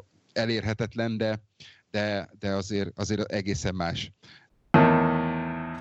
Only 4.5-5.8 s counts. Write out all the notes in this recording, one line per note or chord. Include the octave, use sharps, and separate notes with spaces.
E2 A2 D#3